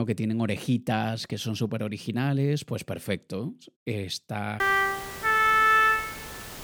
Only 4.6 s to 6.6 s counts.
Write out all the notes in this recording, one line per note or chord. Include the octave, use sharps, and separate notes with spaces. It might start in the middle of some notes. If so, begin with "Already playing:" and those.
Already playing: G4
A4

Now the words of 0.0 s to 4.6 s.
que tienen orejitas, que son súper originales, pues perfecto. Está